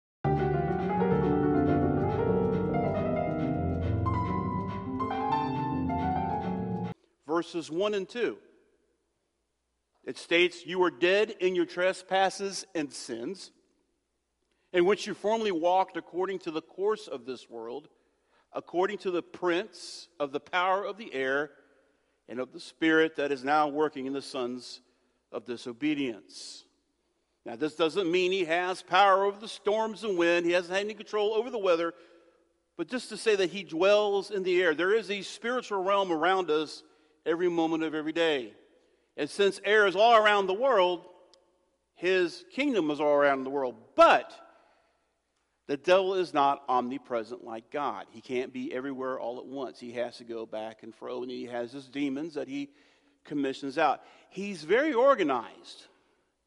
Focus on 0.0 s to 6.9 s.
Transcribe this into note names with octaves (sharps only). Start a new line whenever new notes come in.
D2 G4
D2 F#4
E3 F4
F#3 F#4
F#3 G4
G#4
F#3 A#4
D2 A4
D3 F#4
G4
D3 F#4
F2 F4
G1 F4
G1 F#4
A#1 G4
G#4
A3 A4
A#4
F#3
G1
D#3
G1 F5
G3 E5
E2 D#5
E5
E2 F5
D#3
C3
F1
A#3
A2
F3
C6
D#3 B5
F#3
G1
G3
G3
C4
A3 C6
A3 G5
G#5
D3 A5
C3
D#3
F2
D#2 F5
F#3 F#5
F#3 G5
A3 G#5
F#3
A#2
F3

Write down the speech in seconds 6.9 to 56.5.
verses 1 and 2. It states, You were dead in your trespasses and sins, in which you formerly walked according to the course of this world, according to the prince of the power of the air, and of the spirit that is now working in the sons of disobedience now, this doesn't mean he has power over the storms and wind, he hasn't any control over the weather, but just to say that he dwells in the air. There is a spiritual realm around us every moment of every day. And since air is all around the world, his kingdom is all around the world. But the devil is not omnipresent like God. He can't be everywhere all at once. He has to go back and fro, and he has his demons that he commissions out. He's very organized.